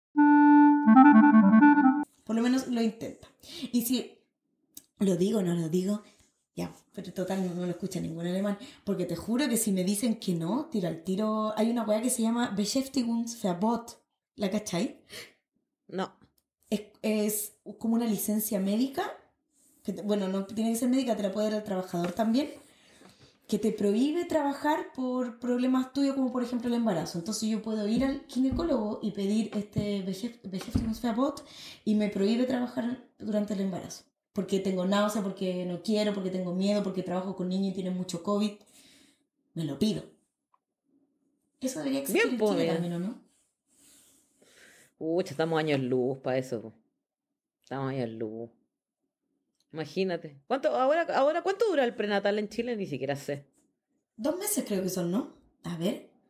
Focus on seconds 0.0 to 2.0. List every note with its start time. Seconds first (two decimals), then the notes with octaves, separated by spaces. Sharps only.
0.17 D4
0.87 A3
0.96 C4
1.04 D4
1.14 A3
1.22 D4
1.32 A3
1.42 G3
1.51 A3
1.61 D4
1.75 D4
1.83 C4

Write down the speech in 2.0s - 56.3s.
Por lo menos lo intenta. Y si lo digo o no lo digo, ya, pero total no, no lo escucha ningún alemán. Porque te juro que si me dicen que no, tiro al tiro. Hay una weá que se llama Beschäftigungsverbot. ¿La cachai? No. es, es como una licencia médica, que te- bueno, no tiene que ser médica, te la puede dar el trabajador también, que te prohíbe trabajar por problemas tuyos, como por ejemplo el embarazo. Entonces yo puedo ir al ginecólogo y pedir este Beschäftigungsverbot y me prohíbe trabajar durante el embarazo. Porque tengo náusea, porque no quiero, porque tengo miedo, porque trabajo con niños y tienen mucho COVID. Me lo pido. Eso debería existir Bien, en pues, Chile mira. también, ¿o no? Uy, estamos años luz para eso. po. Estamos años luz. Imagínate. ¿Cuánto, ahora, ahora, ¿cuánto dura el prenatal en Chile? Ni siquiera sé. Dos meses creo que son, ¿no? A ver.